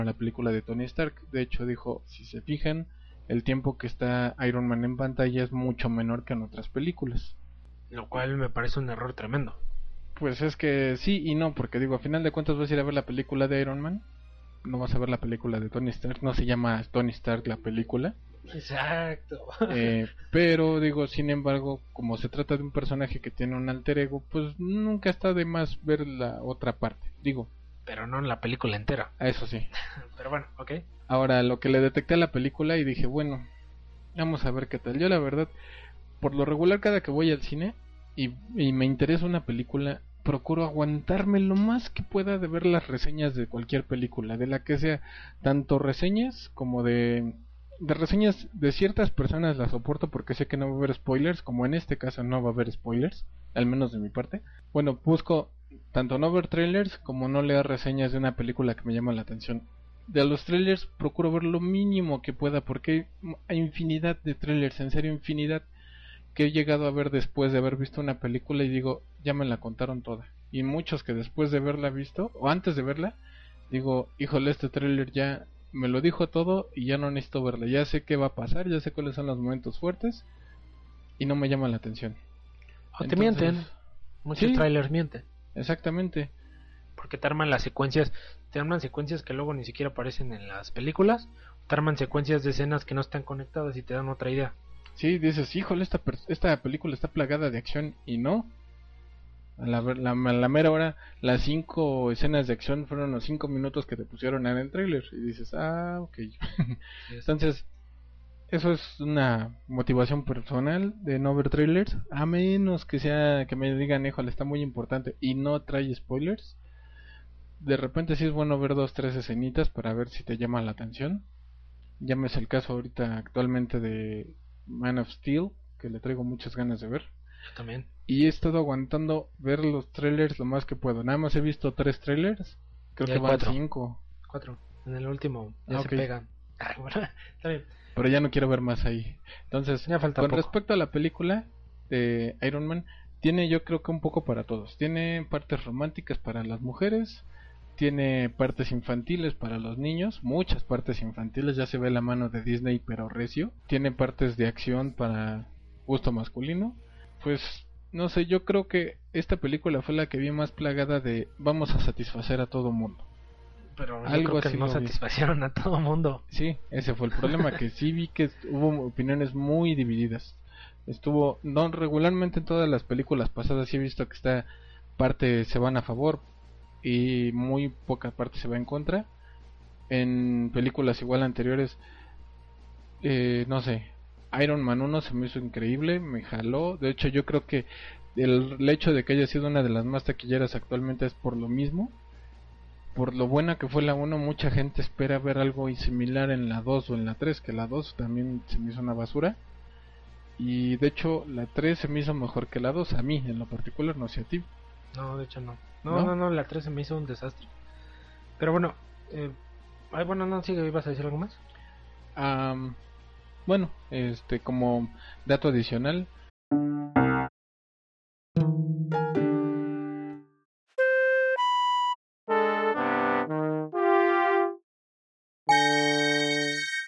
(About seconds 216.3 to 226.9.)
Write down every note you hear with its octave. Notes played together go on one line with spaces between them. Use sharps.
D3
C2
D#3 E3
A#4 G#5
D3 D4 G4
C5
B5
G#3 D4 A4
G2 C3 B3 D4
D#3
F4 G4
D3 G#5 G6 A#6 C#7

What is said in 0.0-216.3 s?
la película de Tony Stark. De hecho dijo, si se fijan, el tiempo que está Iron Man en pantalla es mucho menor que en otras películas. Lo cual me parece un error tremendo. Pues es que sí y no, porque digo, a final de cuentas vas a ir a ver la película de Iron Man. No vas a ver la película de Tony Stark, no se llama Tony Stark la película. Exacto. Eh, pero digo, sin embargo, como se trata de un personaje que tiene un alter ego, pues nunca está de más ver la otra parte. Digo, Pero no en la película entera. a eso sí. Pero bueno, ok. Ahora, lo que le detecté a la película y dije, bueno, vamos a ver qué tal. Yo la verdad, por lo regular cada que voy al cine y, y me interesa una película, procuro aguantarme lo más que pueda de ver las reseñas de cualquier película, de la que sea, tanto reseñas como de... De reseñas de ciertas personas las soporto porque sé que no va a haber spoilers, como en este caso no va a haber spoilers, al menos de mi parte. Bueno, busco tanto no ver trailers como no leer reseñas de una película que me llama la atención de los trailers procuro ver lo mínimo que pueda porque hay infinidad de trailers, en serio infinidad que he llegado a ver después de haber visto una película y digo, ya me la contaron toda. Y muchos que después de haberla visto o antes de verla, digo, híjole, este trailer ya me lo dijo todo y ya no necesito verla. Ya sé qué va a pasar, ya sé cuáles son los momentos fuertes y no me llama la atención. O te Entonces, mienten. Muchos sí. trailers mienten. Exactamente. Porque te arman las secuencias. Te arman secuencias que luego ni siquiera aparecen en las películas. Te arman secuencias de escenas que no están conectadas y te dan otra idea. Sí, dices, híjole, esta, esta película está plagada de acción y no. A la, ver- la, a la mera hora, las cinco escenas de acción fueron los cinco minutos que te pusieron en el trailer. Y dices, ah, ok. Entonces, eso es una motivación personal de no ver trailers. A menos que sea que me digan, híjole, está muy importante y no trae spoilers. De repente sí es bueno ver dos, tres escenitas para ver si te llama la atención. Llámese el caso ahorita actualmente de Man of Steel, que le traigo muchas ganas de ver. Yo también. Y he estado aguantando ver los trailers lo más que puedo. Nada más he visto tres trailers. Creo Ya que van cuatro. cinco. Cuatro. En el último ya Ah, se ok. pegan. Ah, bueno, está bien. Pero ya no quiero ver más ahí. Entonces, Ya falta con poco. respecto a la película de Iron Man, tiene yo creo que un poco para todos. Tiene partes románticas para las mujeres, tiene partes infantiles para los niños, muchas partes infantiles, ya se ve la mano de Disney pero recio. Tiene partes de acción para gusto masculino. Pues no sé, yo creo que esta película fue la que vi más plagada de vamos a satisfacer a todo mundo. Pero Algo creo que así no vi. satisfacieron a todo mundo. Sí, ese fue el problema, que sí vi que hubo opiniones muy divididas. Estuvo, no regularmente en todas las películas pasadas sí he visto que esta parte se van a favor y muy poca parte se va en contra. En películas igual anteriores, eh, no sé, Iron Man 1 se me hizo increíble, me jaló. De hecho, yo creo que el, el hecho de que haya sido una de las más taquilleras actualmente es por lo mismo por lo buena que fue la 1, mucha gente espera ver algo similar en la 2 o en la 3, que la 2 también se me hizo una basura. Y de hecho, la 3 se me hizo mejor que la 2, a mí en lo particular, no sé a ti. No, de hecho no. No, ¿No? no, no, la 3 se me hizo un desastre. Pero bueno, eh, ay, bueno, no, sigue, ibas a decir algo más. Am, bueno, este como dato adicional,